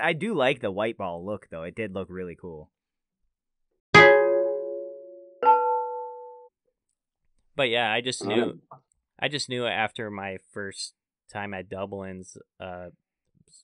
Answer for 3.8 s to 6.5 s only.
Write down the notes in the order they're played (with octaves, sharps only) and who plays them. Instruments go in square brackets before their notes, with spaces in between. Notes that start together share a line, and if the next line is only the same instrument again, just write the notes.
[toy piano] F4 F#4 C#5 [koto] G#4
[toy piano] B4 A5